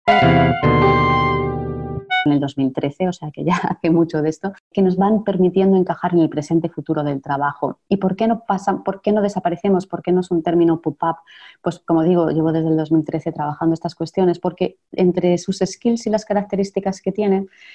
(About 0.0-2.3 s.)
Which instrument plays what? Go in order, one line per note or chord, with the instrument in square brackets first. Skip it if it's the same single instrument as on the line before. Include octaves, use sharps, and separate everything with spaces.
[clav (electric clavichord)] G#3 [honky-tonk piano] F5 F#5 [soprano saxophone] B5
[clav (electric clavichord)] E2 C3 [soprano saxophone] E4
[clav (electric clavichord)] D#2 B2 D3 [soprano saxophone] C6
[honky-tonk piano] G4
[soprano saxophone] F#5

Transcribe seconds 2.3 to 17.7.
en el 2013, o sea que ya hace mucho de esto, que nos van permitiendo encajar en el presente futuro del trabajo. ¿Y por qué no pasan, por qué no desaparecemos? ¿Por qué no es un término pop-up? Pues como digo, llevo desde el 2013 trabajando estas cuestiones, porque entre sus skills y las características que tienen,